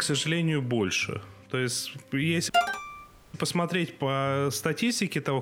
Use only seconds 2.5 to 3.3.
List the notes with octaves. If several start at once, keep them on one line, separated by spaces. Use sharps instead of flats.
F5
D6
G5
D6